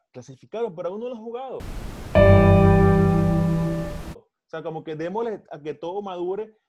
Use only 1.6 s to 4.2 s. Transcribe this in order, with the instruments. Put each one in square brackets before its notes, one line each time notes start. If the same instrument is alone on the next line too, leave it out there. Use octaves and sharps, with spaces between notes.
[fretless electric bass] F#1 G2 [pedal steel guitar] E3 [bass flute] G3 [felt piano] D5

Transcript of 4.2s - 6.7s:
O sea, como que démosle a que todo madure.